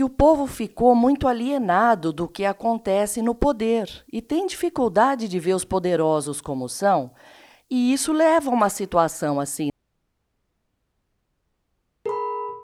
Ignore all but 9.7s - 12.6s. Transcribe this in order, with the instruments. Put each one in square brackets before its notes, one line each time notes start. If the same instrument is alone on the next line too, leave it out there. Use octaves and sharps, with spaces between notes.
[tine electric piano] G#4 [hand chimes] A#4 B5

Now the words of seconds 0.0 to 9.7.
o povo ficou muito alienado do que acontece no poder e tem dificuldade de ver os poderosos como são. E isso leva a uma situação assim,